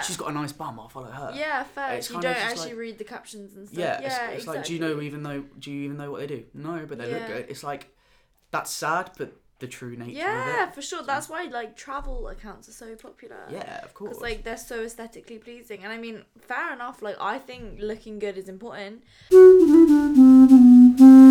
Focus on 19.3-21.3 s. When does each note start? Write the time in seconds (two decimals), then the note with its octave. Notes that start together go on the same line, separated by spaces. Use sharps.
19.32 F#4
19.60 E4
19.67 D4
19.74 E4
19.87 D4
20.15 C4
20.49 C4
20.56 B3
20.98 C4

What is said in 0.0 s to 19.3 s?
she's got a nice bum. I'll follow her. Yeah, fair. It's you don't actually like- read the captions and stuff. Yeah. Yeah, it's, it's exactly. like, do you know even though Do you even know what they do? No, but they look good. It's like that's sad, but the true nature Yeah, for sure. That's why like travel accounts are so popular. Yeah, of course. Because like they're so aesthetically pleasing, and I mean, fair enough. Like I think looking good is important,